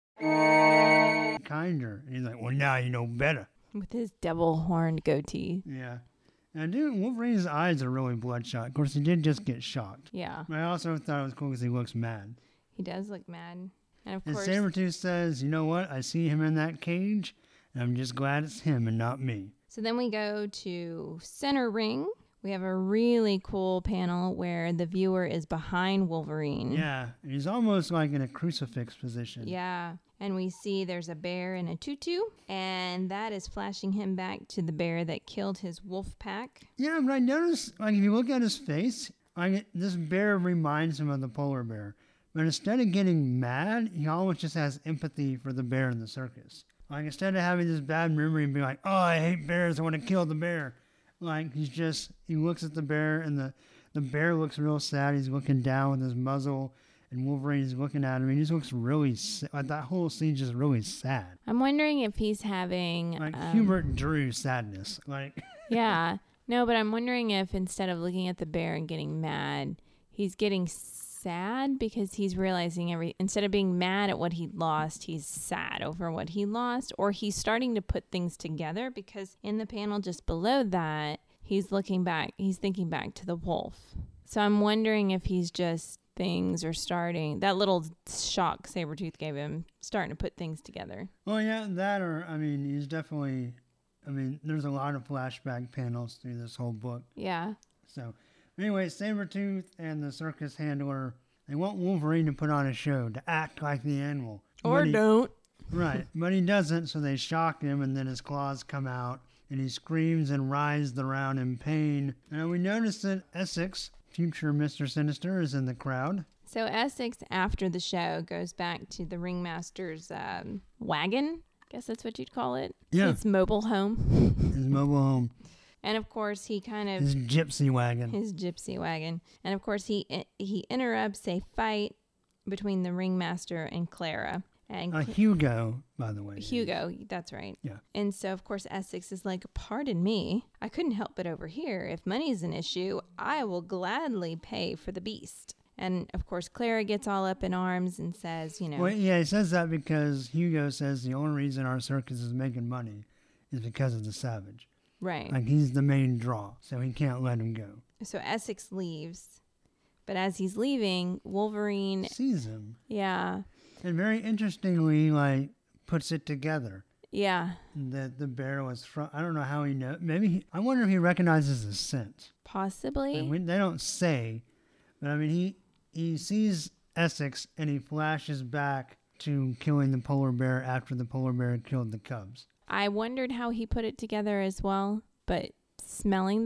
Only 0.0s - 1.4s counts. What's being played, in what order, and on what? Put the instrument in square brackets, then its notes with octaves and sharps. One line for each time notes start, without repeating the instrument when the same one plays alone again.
[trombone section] D#3 D#4 [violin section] A3 C#7